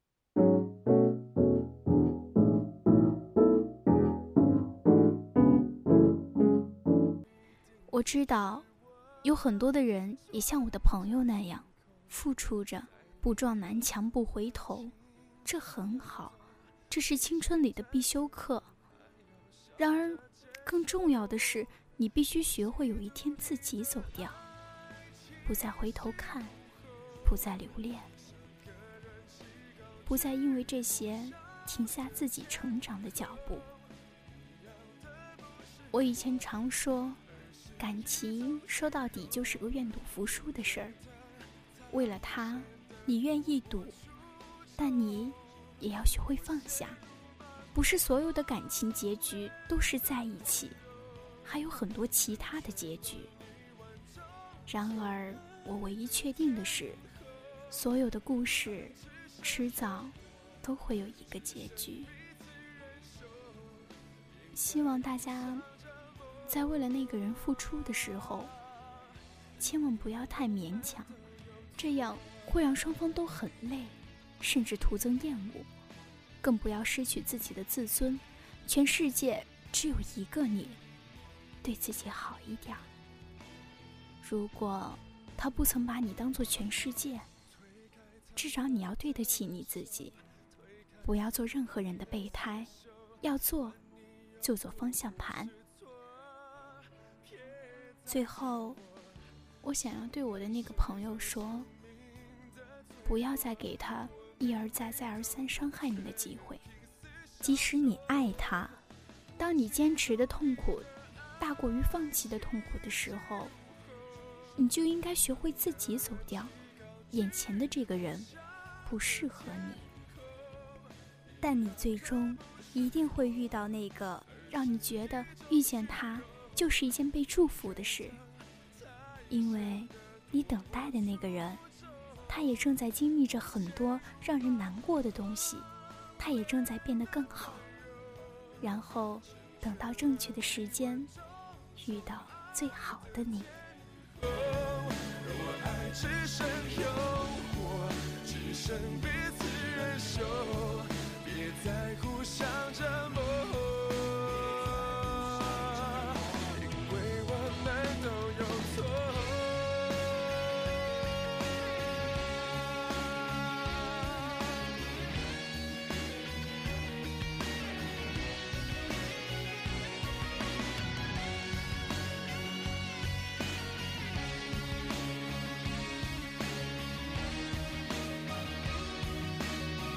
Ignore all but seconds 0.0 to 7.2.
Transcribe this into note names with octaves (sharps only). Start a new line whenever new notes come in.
G#2 F#3 C#4 G#4
B2 A3 C#4 F#4
E2 B2 A3 C#4
E1 E2 D3
B1 A2 E3 G#3 D4
B1 A2 E3
B1 B2 A3 E4 A4
E1 E2 D3 G#3
G#1 F#2 D3
G#2 E3 A3 D4 F#4
E1 D2 C#3 G#3 B3
F#1 F#2 E3 A3 E4
F#2 C#3 G#3
F#2 E3 A3 D4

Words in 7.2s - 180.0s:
我知道，有很多的人也像我的朋友那样，付出着，不撞南墙不回头，这很好，这是青春里的必修课。然而，更重要的是，你必须学会有一天自己走掉。不再回头看，不再留恋，不再因为这些停下自己成长的脚步。我以前常说，感情说到底就是个愿赌服输的事儿。为了他，你愿意赌，但你也要学会放下。不是所有的感情结局都是在一起，还有很多其他的结局。然而，我唯一确定的是，所有的故事，迟早都会有一个结局。希望大家。在为了那个人付出的时候，千万不要太勉强，这样会让双方都很累，甚至徒增厌恶。更不要失去自己的自尊。全世界只有一个你，对自己好一点。如果他不曾把你当做全世界，至少你要对得起你自己。不要做任何人的备胎，要做就做方向盘。最后，我想要对我的那个朋友说：不要再给他一而再、再而三伤害你的机会。即使你爱他，当你坚持的痛苦大过于放弃的痛苦的时候，你就应该学会自己走掉。眼前的这个人不适合你，但你最终一定会遇到那个让你觉得遇见他。就是一件被祝福的事，因为你等待的那个人，他也正在经历着很多让人难过的东西，他也正在变得更好。然后等到正确的时间，遇到最好的你。只剩诱惑只剩彼此忍受别再互相折磨。